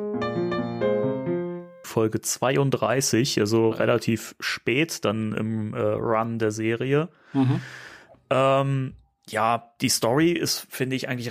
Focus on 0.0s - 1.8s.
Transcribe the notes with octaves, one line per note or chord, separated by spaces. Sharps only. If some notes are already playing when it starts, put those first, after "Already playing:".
Already playing: G#3
A#2
D5
F3
D5
A#2
G#3 C5
C3
F3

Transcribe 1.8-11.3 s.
Folge 32, also relativ spät dann im äh, Run der Serie. Mhm. Ähm, ja, die Story ist, finde ich, eigentlich